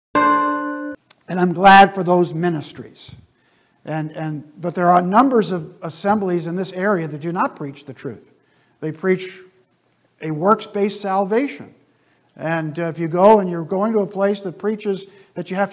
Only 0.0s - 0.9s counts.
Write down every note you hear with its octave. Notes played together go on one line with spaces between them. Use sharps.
D4 C5 F#6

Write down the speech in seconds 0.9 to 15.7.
and I'm glad for those ministries. And, and, but there are numbers of assemblies in this area that do not preach the truth. They preach a works based salvation. And if you go and you're going to a place that preaches that you have